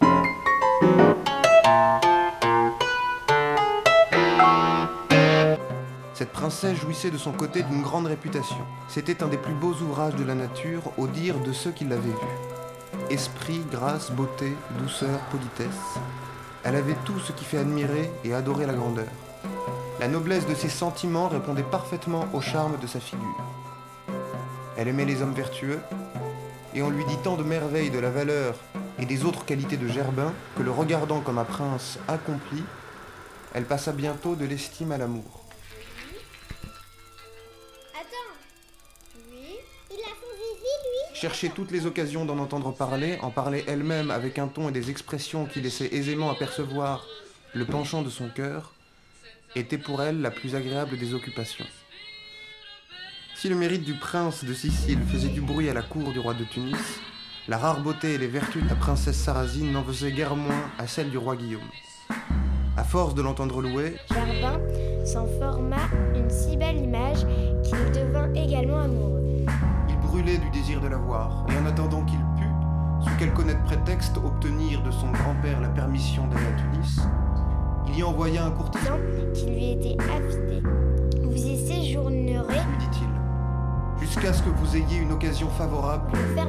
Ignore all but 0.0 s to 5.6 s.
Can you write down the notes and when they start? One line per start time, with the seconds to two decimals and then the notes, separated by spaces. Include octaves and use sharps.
0.01 F1 C#4 B5 C6
0.24 C7
0.46 C#6 A#6
0.61 C5 A5 B5
0.81 E3 F#3 C4
0.98 G#2 E3 G#3 A#3 D4 F#4
1.26 C#4
1.44 E5
1.64 A#2
2.02 F3
2.42 A#2
2.81 B4
3.28 D3
3.57 G#4
3.86 E5
4.13 E2 F4 A#4 C#5 B6
4.39 F#5 C#6 E6
5.10 A2 D#3 C4 C#4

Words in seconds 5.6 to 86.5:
Cette princesse jouissait de son côté d'une grande réputation. C'était un des plus beaux ouvrages de la nature, au dire de ceux qui l'avaient vu. Esprit, grâce, beauté, douceur, politesse. Elle avait tout ce qui fait admirer et adorer la grandeur. La noblesse de ses sentiments répondait parfaitement au charme de sa figure. Elle aimait les hommes vertueux, et on lui dit tant de merveilles de la valeur et des autres qualités de Gerbin que le regardant comme un prince accompli, elle passa bientôt de l'estime à l'amour. Chercher toutes les occasions d'en entendre parler, en parler elle-même avec un ton et des expressions qui laissaient aisément apercevoir le penchant de son cœur, était pour elle la plus agréable des occupations. Si le mérite du prince de Sicile faisait du bruit à la cour du roi de Tunis, la rare beauté et les vertus de la princesse Sarrasine n'en faisaient guère moins à celle du roi Guillaume. À force de l'entendre louer, Jardin s'en forma une si belle image qu'il devint également amoureux. il brûlait du désir de la voir, et en attendant qu'il pût, sous quelque honnête prétexte, obtenir de son grand-père la permission d'aller à Tunis, il y envoya un courtisan, Qui lui était affidé. Vous y séjournerez lui dit-il, jusqu'à ce que vous ayez une occasion favorable pour faire